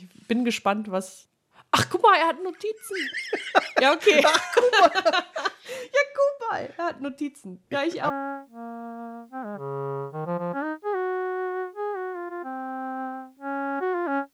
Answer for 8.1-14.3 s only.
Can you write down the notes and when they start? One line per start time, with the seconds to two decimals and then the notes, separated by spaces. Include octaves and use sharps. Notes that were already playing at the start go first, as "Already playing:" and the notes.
Already playing: C#4
8.49 A#3
9.31 C4
9.45 G#3
9.57 C#3
10.13 D#3
10.26 F3
10.39 F3
10.54 C#4
10.64 D#4
10.85 G#4
10.95 F#4
11.75 G#4
11.96 F#4
12.16 F4
12.30 F4
12.44 C4
13.39 C#4
13.81 F#4
13.94 F4
14.07 C#4